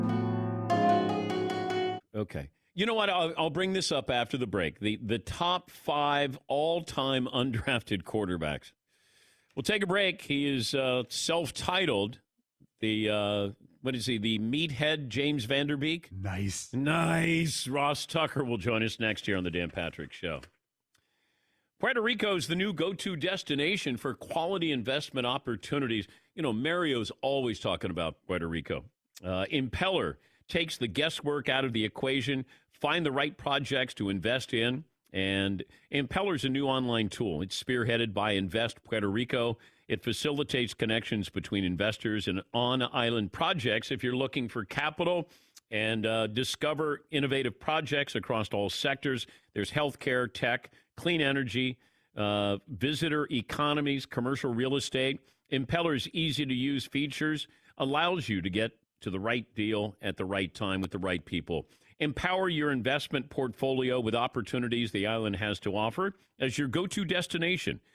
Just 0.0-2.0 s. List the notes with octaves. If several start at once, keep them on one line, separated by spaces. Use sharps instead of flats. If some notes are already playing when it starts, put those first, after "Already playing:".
Already playing: A2 F3 B3
F#4
G#2 F3 G#3 C#4 F4
F#4
G#4
F#4
F#4
F#4